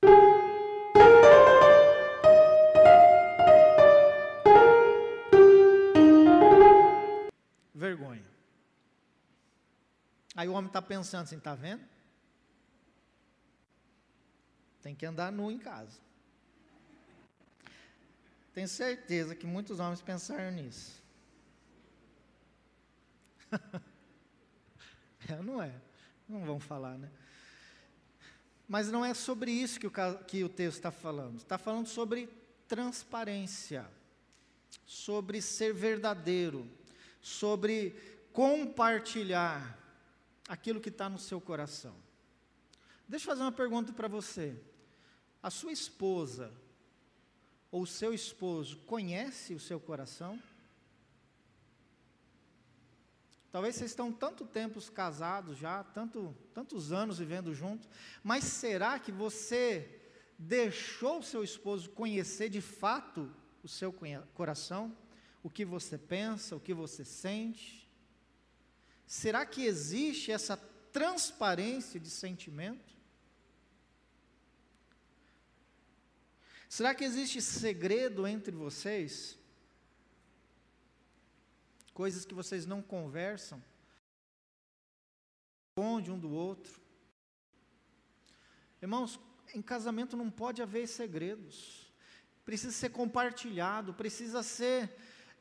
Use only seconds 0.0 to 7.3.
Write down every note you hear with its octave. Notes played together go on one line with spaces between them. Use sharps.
G4
G#4
G#4
A#4
D5
C5
C5
D5
D#5
D#5
F5
F5
D#5
D5
G#4
A#4
G4
D#4
F4
G#4
G4
G#4